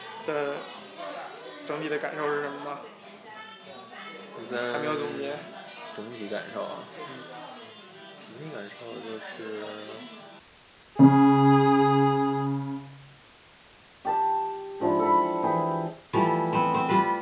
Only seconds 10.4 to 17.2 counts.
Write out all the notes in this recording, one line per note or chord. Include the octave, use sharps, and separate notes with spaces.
C#3 G#4
G4 A5
G#2 F3 D4 E4
A4 B5
E3 G4 G#4 B4
E3 F3 G3 A3
B3 C4
C4
G3 F4 B4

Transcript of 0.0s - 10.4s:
的整体的感受是什么呢？还没有总结。整体感受啊，整体感受就是，